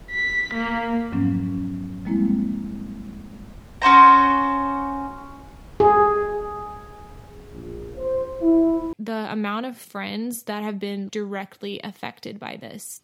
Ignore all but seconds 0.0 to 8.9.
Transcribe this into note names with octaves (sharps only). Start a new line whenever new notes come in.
B6
A#3
F2 G#2 F3 F#3 B3 C#4
F3 G3 G#3 A#3 C4 E4
C#4 F#4 C5 A#5
G#4
A#1
C5
E4